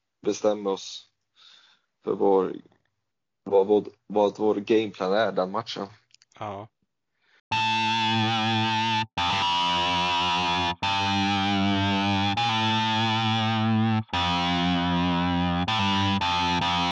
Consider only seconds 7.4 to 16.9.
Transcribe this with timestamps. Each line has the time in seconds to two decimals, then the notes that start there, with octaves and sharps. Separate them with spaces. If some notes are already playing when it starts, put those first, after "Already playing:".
7.52 A2
9.18 F2
9.30 G2
9.42 F2
10.83 G2
12.37 A#2
12.49 A2
14.13 F2
15.68 A2
15.79 G2
16.21 F2
16.61 F2